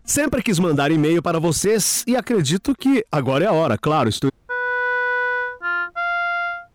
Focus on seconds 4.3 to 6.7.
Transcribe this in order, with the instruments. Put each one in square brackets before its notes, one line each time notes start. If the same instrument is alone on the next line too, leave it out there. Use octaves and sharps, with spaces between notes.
[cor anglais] B4
F4
F5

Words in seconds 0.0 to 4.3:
Sempre quis mandar e-mail para vocês e acredito que agora é a hora, claro, estou